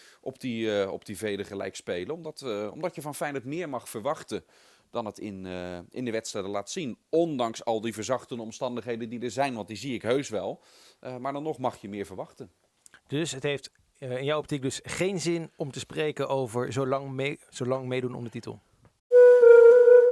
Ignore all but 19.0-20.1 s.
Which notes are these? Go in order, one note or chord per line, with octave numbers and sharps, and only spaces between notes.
B4
A#4
B4